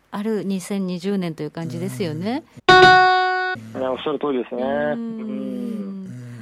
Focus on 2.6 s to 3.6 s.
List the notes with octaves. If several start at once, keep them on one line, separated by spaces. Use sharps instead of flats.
F#4
F#4